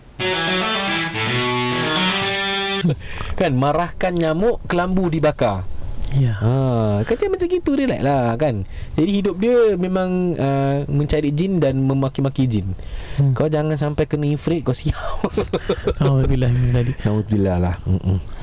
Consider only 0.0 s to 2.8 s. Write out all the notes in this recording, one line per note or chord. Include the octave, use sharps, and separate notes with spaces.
F#3
E3
F#3
A3
G3
E3
A2
B2
E3
D#3
F#3
G3
G3